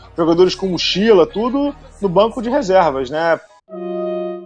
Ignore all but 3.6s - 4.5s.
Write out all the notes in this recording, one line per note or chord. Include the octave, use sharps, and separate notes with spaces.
F#3 F4 D#5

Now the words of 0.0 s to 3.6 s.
jogadores com mochila, tudo no banco de reservas, né?